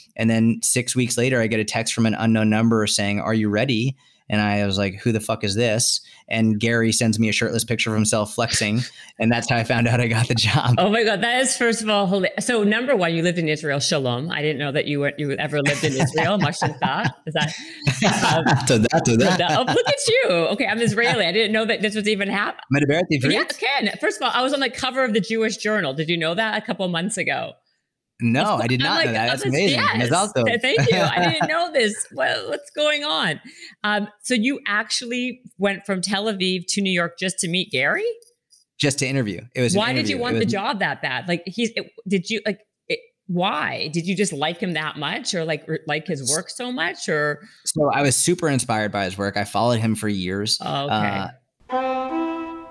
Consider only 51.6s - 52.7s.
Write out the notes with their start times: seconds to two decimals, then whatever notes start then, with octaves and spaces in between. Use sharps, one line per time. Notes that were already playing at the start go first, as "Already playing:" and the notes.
51.71 C4
52.11 E4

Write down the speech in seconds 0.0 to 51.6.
And then six weeks later, I get a text from an unknown number saying, Are you ready? And I was like, Who the fuck is this? And Gary sends me a shirtless picture of himself flexing. and that's how I found out I got the job. Oh my god, that is first of all so number one, you lived in Israel, Shalom. I didn't know that you were you ever lived in Israel. That. Is that um, to that, to that. oh, look at you. Okay, I'm Israeli. I didn't know that this was even happening. Yeah, Ken. First of all, I was on the cover of the Jewish Journal. Did you know that a couple months ago? No, I did not like, know that. That's this- amazing. yes. Tov. Thank you. I didn't know this. What, what's going on? Um, so you actually went from Tel Aviv to New York just to meet Gary? Just to interview. It was. Why did you want It the job that bad? Like he's, it, did you like? It, why did you just like him that much, or like like his work so much, or So I was super inspired by his work. I followed him for years. oh, okay, Uh,